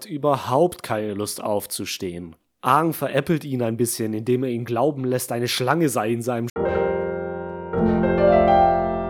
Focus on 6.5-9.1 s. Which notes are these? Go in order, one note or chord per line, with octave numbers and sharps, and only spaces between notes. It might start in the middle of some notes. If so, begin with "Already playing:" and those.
F2 C3 G3 A#4
C5
A#4
F1 F2 C3 F3 A3 A#4
C5
D5
F5
E5
G5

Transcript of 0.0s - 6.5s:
überhaupt keine Lust aufzustehen. Aang veräppelt ihn ein bisschen, indem er ihn glauben lässt, eine Schlange sei in seinem